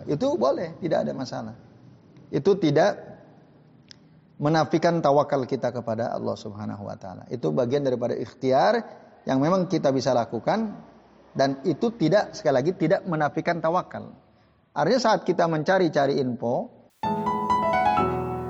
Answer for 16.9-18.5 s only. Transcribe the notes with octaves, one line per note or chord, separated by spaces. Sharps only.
A2 E3 G#3 A5
B5
B5
E5
F#5
G#5
E2 B2 F#3 E6